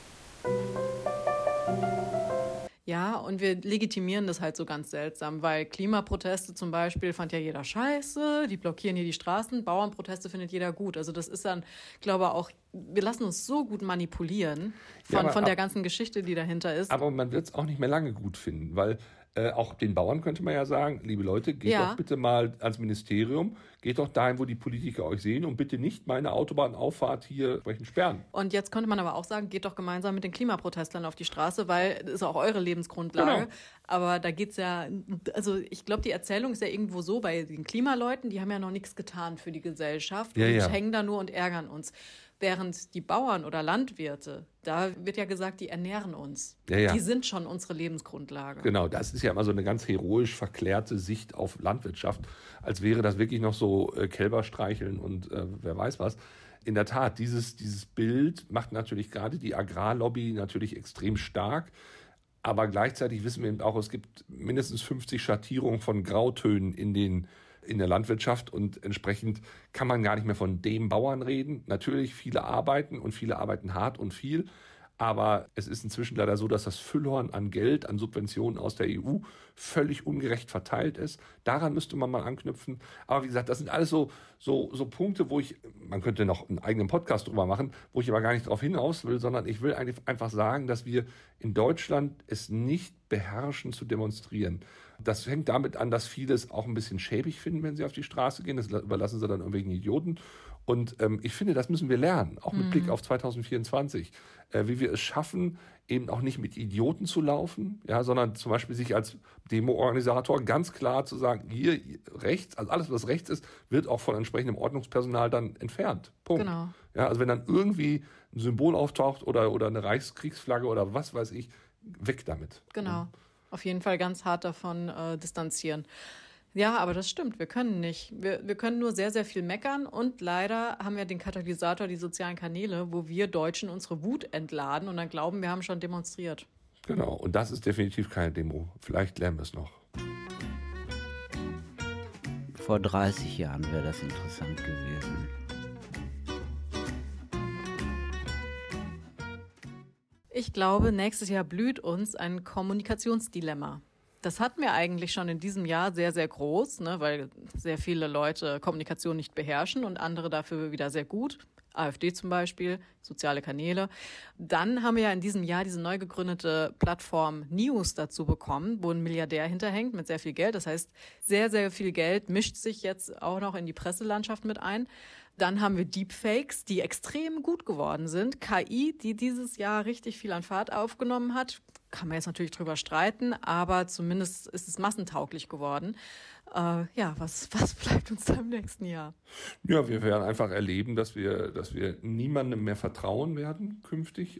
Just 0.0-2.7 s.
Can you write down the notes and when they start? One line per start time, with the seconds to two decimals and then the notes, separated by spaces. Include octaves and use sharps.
0.45 B2 G3 B4
0.76 C5
1.06 D5
1.27 D5
1.47 D5
1.67 B2 G3 F5
1.83 F5
1.98 F5
2.13 E5
2.30 C5